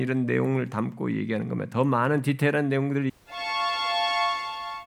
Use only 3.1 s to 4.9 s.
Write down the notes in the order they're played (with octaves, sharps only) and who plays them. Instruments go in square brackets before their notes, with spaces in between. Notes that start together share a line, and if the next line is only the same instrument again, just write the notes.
[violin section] F5 A5 C#6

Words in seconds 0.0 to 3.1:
이런 내용을 담고 얘기하는 겁니다. 더 많은 디테일한 내용들이